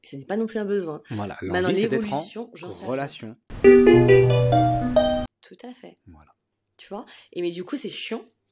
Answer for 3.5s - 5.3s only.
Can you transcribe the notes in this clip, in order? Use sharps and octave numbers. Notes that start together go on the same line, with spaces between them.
B3 G4
F4 G#4
B2
G4 B4
B2
B4 D5
D#4 D5 F5
B3
D#5 G5